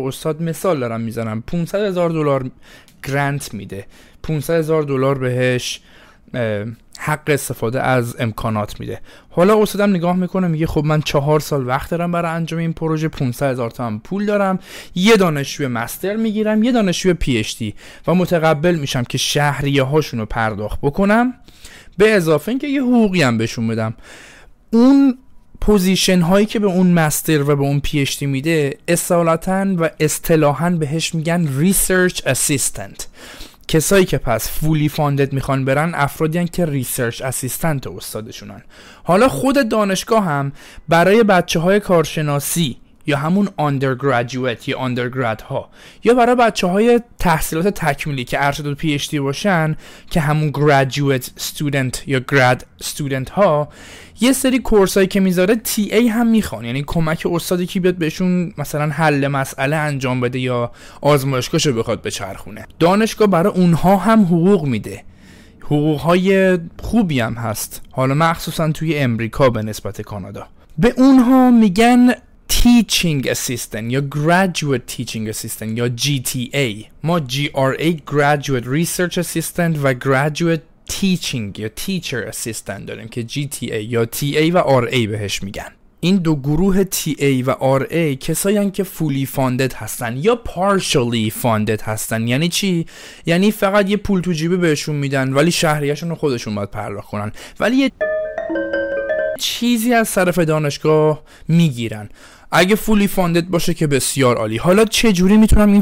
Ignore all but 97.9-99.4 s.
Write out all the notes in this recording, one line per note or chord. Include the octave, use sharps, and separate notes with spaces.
A4 D#5
C#5
E5
E4
C#5
E4 C#5
C#5
A4
D#5
C#5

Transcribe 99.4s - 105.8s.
چیزی از طرف دانشگاه می‌گیرن. اگه fully funded باشه که بسیار عالی. حالا چه جوری می‌تونم این